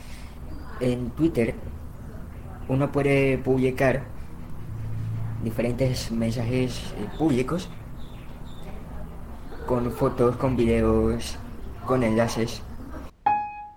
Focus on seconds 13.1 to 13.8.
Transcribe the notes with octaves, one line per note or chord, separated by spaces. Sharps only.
G#5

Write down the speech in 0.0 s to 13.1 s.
en Twitter, uno puede publicar diferentes mensajes eh, públicos con fotos, con videos, con enlaces